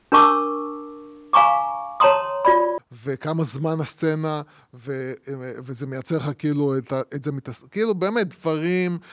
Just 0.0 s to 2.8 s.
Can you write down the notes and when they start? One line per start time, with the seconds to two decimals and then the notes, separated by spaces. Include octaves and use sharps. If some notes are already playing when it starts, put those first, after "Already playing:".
0.12 D4 A#4 A5 C#6 D6 E6
1.33 F5 G#5 A#5 C#6 D6
2.00 C#5 A5 A#5 C6 D#6
2.45 F4 D5 B5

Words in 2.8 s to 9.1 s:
וכמה זמן הסצנה, ו, וזה מייצר לך כאילו את, את זה, מתס... כאילו באמת דברים,